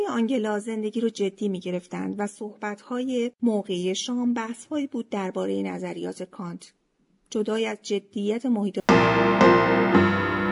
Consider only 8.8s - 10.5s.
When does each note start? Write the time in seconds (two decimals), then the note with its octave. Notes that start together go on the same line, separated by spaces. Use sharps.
8.89 C2 A#2 F3
9.41 C2 A#2 F3 C5
9.92 G2 F3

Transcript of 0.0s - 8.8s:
آنگلا زندگی رو جدی می گرفتند و صحبتهای موقعی شام بحثهایی بود درباره نظریات کانت. جدای از جدیت محیط